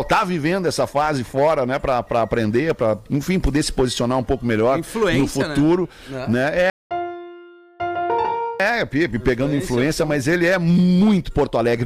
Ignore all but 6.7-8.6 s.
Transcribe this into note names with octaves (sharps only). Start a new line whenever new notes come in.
F4 F5
F4 F5
F4 F5
A#4 A#5
A5
A#4 A#5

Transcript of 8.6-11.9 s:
É, pegando influência, mas ele é muito Porto Alegre.